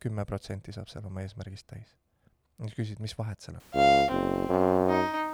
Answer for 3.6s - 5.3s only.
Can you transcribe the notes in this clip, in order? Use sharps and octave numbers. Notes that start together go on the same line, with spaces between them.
C#2 F5
F#1 C4
F#2
D#4